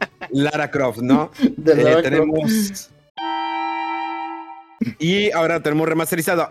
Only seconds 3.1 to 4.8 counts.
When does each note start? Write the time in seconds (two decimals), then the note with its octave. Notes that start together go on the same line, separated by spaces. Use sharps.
3.18 E4 G5 A5 A#5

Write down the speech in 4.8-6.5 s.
Y ahora tenemos remasterizado.